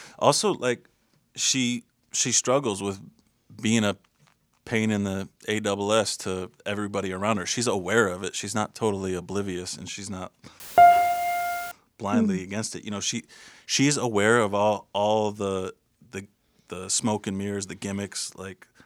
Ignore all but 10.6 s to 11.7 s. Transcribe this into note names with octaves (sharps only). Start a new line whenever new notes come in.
F5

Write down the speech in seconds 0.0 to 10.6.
also like she she struggles with being a pain in the ass to everybody around her. She's aware of it. She's not totally oblivious and she's not